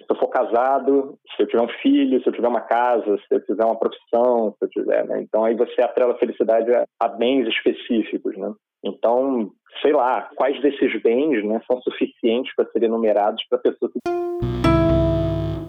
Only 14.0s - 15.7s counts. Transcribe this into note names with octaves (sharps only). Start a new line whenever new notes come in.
F4
B1 B2
C2 G#2 D#3 G#3 E4
C2